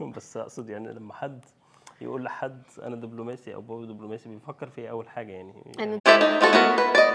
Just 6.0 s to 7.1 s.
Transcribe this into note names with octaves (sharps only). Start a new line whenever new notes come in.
G#3 E4 G4 A4 E5
D#4
B3 F4 F#4 A4
B3 E4 F#4 A#4
B4
D5 D#5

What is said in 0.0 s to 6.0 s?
بس أقصد يعني لما حد يقول لحد أنا دبلوماسي أو بابا دبلوماسي بيفكر في إيه أول حاجة يعني, يعني ان